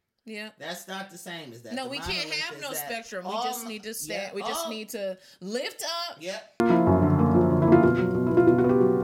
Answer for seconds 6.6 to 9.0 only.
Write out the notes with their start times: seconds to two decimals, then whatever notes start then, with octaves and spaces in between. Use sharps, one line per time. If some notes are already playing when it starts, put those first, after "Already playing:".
Already playing: A#3 F4
6.70 F3 E4
6.87 F#2
7.02 D3
7.19 A#3
7.35 F3
7.50 D3
7.62 E4
7.67 A#3
7.72 F4
7.83 B2 F4
7.99 F#3
8.15 B2
8.26 E4
8.32 B2
8.37 F4
8.47 B2 F4
8.58 F#4
8.64 B3
8.69 G4
8.80 F#3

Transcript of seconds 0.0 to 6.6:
Yeah. That's not the same as that. No, The we can't have no spectrum. We just need to Yeah, stand. We just all- need to lift up Yep.